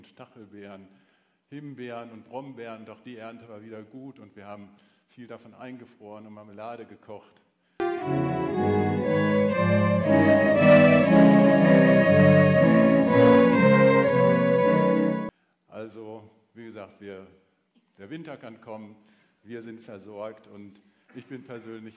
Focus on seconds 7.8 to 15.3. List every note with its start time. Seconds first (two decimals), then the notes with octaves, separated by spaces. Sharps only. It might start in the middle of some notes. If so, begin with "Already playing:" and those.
Already playing: F4 G4
8.02 E2 C#3 F3 E4 F#4
8.53 G2 D#3 G#3 B3 F#4 G#4
9.03 G#2 D#3 G#3 B4 C#5
9.54 G#2 F3 G#3 C5 D5
10.05 G2 D#3 G#3 C#4 E4 C#5 D#5
10.55 D#3 G3 B3 D#4 D5 E5
11.05 D3 F3 G#3 C#4 E4 C#5 D#5
11.56 C3 E3 G3
12.07 G2 D3 F#3
12.58 C3 E3 A3 C#4
13.07 A#2 F3 A#3 C#4 B4 C#5
13.58 C#3 F3 G#3 A#4 C5
14.09 C3 F3 A#3 B4 C#5
14.59 D#3 F#3 A3 C#4